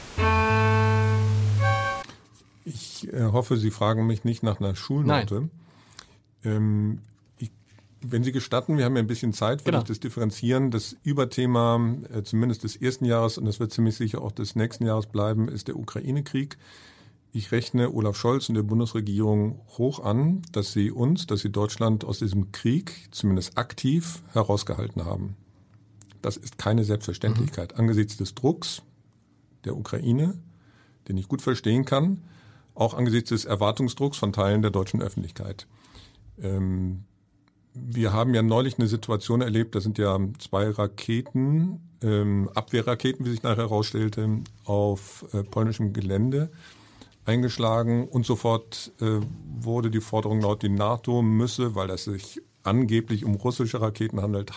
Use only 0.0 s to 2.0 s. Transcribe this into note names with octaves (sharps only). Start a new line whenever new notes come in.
F2 A3
G#2
C#5 G5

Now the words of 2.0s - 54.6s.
Ich äh, hoffe, Sie fragen mich nicht nach einer Schulnote. Ähm, wenn Sie gestatten, wir haben ja ein bisschen Zeit, weil genau. ich das differenzieren. Das Überthema, äh, zumindest des ersten Jahres, und das wird ziemlich sicher auch des nächsten Jahres bleiben, ist der Ukraine-Krieg. Ich rechne Olaf Scholz und der Bundesregierung hoch an, dass sie uns, dass sie Deutschland aus diesem Krieg zumindest aktiv herausgehalten haben. Das ist keine Selbstverständlichkeit. Mhm. Angesichts des Drucks der Ukraine, den ich gut verstehen kann, auch angesichts des Erwartungsdrucks von Teilen der deutschen Öffentlichkeit. Ähm, wir haben ja neulich eine Situation erlebt, da sind ja zwei Raketen, ähm, Abwehrraketen, wie sich nachher herausstellte, auf äh, polnischem Gelände eingeschlagen und sofort äh, wurde die Forderung laut, die NATO müsse, weil es sich angeblich um russische Raketen handelt,